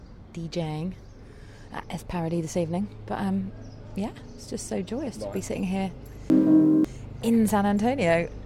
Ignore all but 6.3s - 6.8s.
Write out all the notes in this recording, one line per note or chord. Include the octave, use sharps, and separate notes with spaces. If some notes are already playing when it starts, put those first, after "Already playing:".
Already playing: D#3 G3 C4
D#3